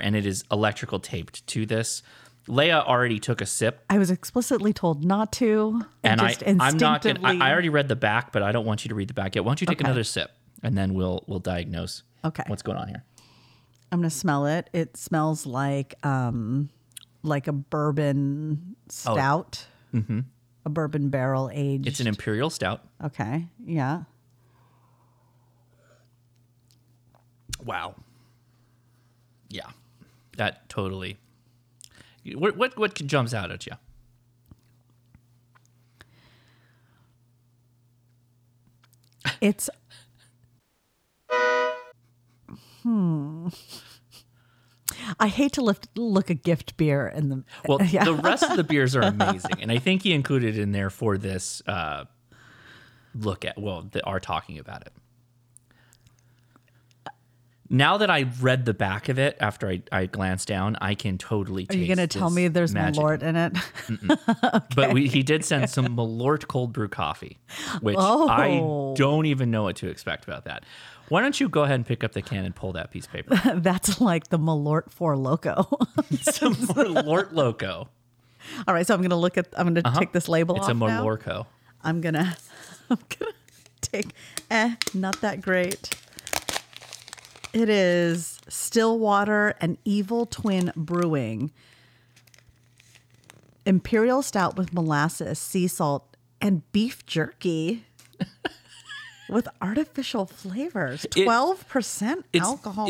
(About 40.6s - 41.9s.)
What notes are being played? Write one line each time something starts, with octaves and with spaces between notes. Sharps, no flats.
B4 D#5